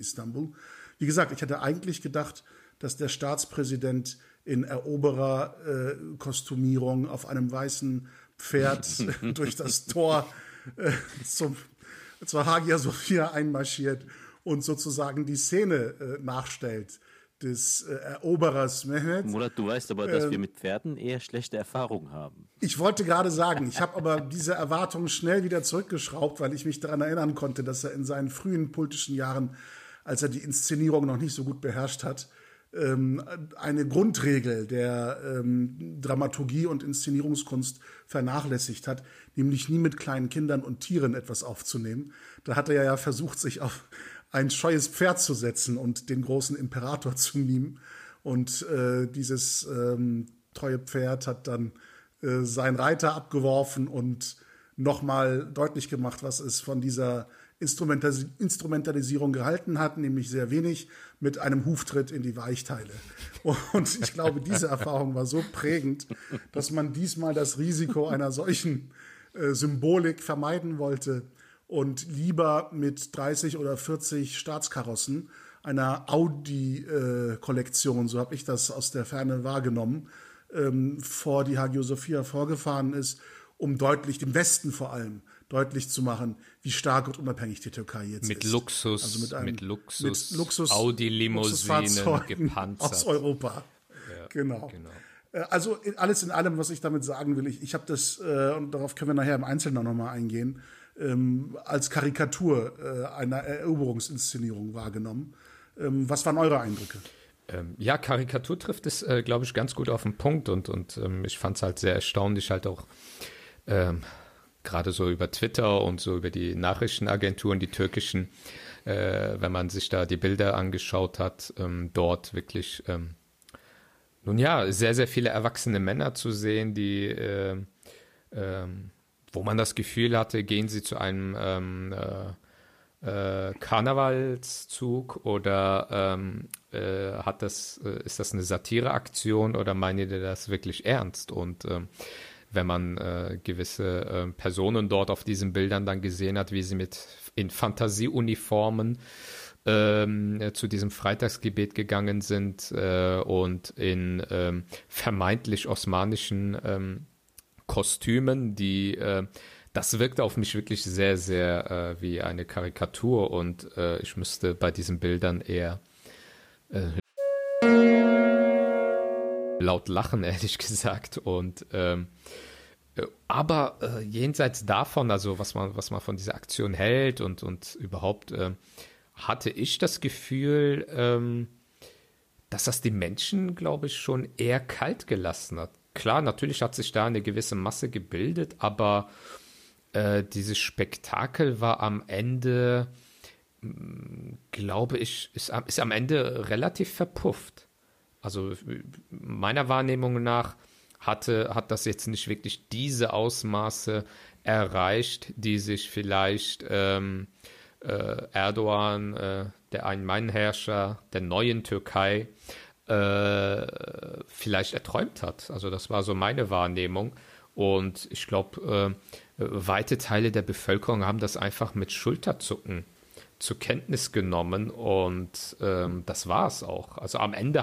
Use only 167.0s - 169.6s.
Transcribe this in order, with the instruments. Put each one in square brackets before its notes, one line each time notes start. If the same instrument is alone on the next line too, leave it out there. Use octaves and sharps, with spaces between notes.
[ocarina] C#5
[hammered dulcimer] B2 E5 [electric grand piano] A#3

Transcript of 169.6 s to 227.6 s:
laut lachen, ehrlich gesagt. Und ähm, äh, aber äh, jenseits davon, also was man, was man von dieser Aktion hält und, und überhaupt, äh, hatte ich das Gefühl, ähm, dass das die Menschen, glaube ich, schon eher kalt gelassen hat. Klar, natürlich hat sich da eine gewisse Masse gebildet, aber äh, dieses Spektakel war am Ende, mm, glaube ich, ist, ist am Ende relativ verpufft. Also meiner Wahrnehmung nach hatte, hat das jetzt nicht wirklich diese Ausmaße erreicht, die sich vielleicht ähm, äh, Erdogan, äh, der Ein-Mann-Herrscher der neuen Türkei, äh, vielleicht erträumt hat. Also das war so meine Wahrnehmung. Und ich glaube, äh, weite Teile der Bevölkerung haben das einfach mit Schulterzucken zur Kenntnis genommen und ähm, das war es auch. Also am Ende